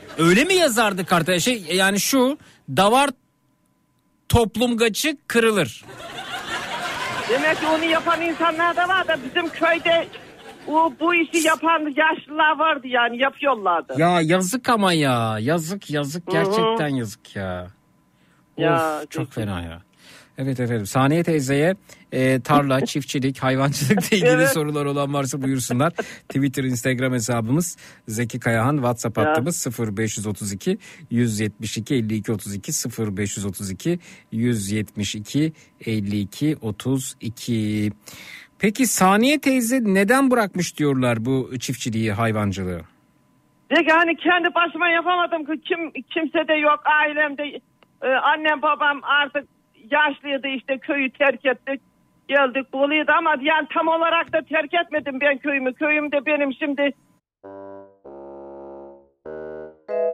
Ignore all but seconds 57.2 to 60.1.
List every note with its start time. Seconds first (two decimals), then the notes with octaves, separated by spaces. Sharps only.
57.44 G2
58.05 C#2
59.25 D#2
59.89 G#3 B4 E5